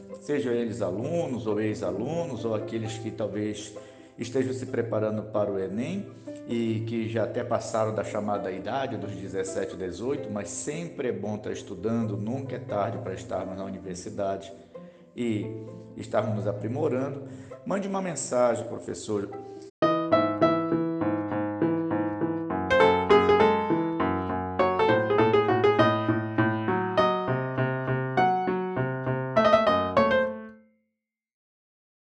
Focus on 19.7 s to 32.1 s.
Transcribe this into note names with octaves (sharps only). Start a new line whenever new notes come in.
E3 D#5
G#2 E5
E3 E5
E3
G#2
G#2
E3
G#2
E3
F#2
C5
F#2 A4
F#2 G#4
G#4
G#3 A4
E3
F#2
F#2
F#3 C#5
A4
A2 C5
G#4
A2 A4
G#4
A2 F#4
G#4
A2 D#5
A2
A2
F#3
F#3 D#5
C3
C3
C3
F#3 F#5
F#3
C3
C3
A3 E5
D#5
E5
F#2 D#5
A3 C#5
C5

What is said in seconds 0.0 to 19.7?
Sejam eles alunos ou ex-alunos ou aqueles que talvez estejam se preparando para o Enem e que já até passaram da chamada idade dos 17, 18, mas sempre é bom estar estudando, nunca é tarde para estarmos na universidade e estarmos nos aprimorando. Mande uma mensagem, professor,